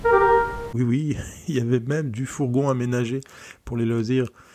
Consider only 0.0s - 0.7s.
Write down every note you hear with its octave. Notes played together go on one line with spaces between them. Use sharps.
A#4
G4
A#4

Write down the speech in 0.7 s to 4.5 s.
Oui, oui, il y avait même du fourgon aménagé pour les loisirs